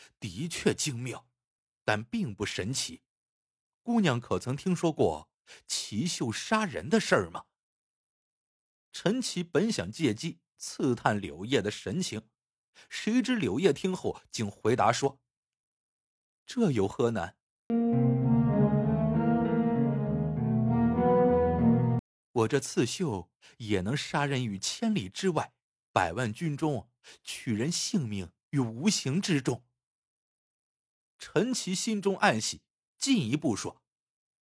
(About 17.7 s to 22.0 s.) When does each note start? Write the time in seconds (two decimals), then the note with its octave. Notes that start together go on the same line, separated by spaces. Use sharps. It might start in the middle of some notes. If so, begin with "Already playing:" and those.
Already playing: A#3
17.92 C3 C4
18.23 D2 A#3
18.53 C#3 G#3
18.84 D#2 A3
19.14 E3 A#3
19.45 A3 A#3
19.76 C#3
19.90 G#3
20.06 D#2
20.37 B2 A3
20.67 E2 A#3
20.97 F#3 B3
21.28 E2 B3
21.59 B2 A#3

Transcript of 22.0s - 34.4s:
我这刺绣也能杀人于千里之外、百万军中，取人性命于无形之中。”陈奇心中暗喜，进一步说